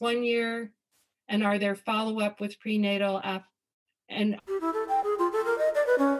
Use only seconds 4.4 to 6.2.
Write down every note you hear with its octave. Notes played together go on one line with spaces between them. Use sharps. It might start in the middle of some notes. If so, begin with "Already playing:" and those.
G4
E4
A4
G5
G#4
F4
A4
A#4
D#5
D5
B4
C#4